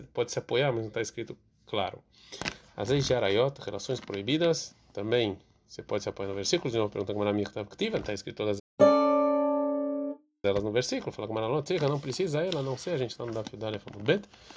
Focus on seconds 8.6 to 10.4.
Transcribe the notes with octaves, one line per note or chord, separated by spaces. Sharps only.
C#4 A4 D5